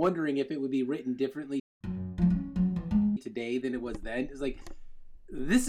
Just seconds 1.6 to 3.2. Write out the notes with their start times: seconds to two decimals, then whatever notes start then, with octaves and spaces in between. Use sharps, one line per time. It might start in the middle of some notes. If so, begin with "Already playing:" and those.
1.84 F#2
2.18 F3 G3
2.30 C#4
2.56 F#3
2.76 E3
2.91 G#3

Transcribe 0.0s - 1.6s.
wondering if it would be written differently